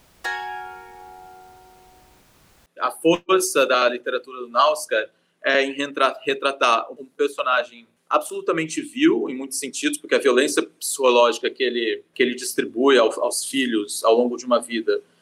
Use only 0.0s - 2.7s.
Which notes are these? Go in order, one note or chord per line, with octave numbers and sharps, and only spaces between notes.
F#4 A#4 F#5 G#5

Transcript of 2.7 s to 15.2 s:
A força da literatura do Nausker é em retratar um personagem absolutamente vil, em muitos sentidos, porque a violência psicológica que ele, que ele distribui aos, aos filhos ao longo de uma vida